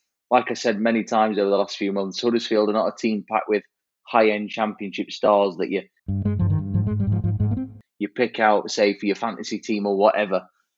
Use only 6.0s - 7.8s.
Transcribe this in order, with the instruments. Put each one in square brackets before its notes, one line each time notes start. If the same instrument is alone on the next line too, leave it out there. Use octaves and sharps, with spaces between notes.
[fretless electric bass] G2
G2 G#3
G2 F3
D#3
G2
G#2 F3
G#3
G#2
G3
G#2 F3
G#2 F3
G#2 G#3
A#3
C4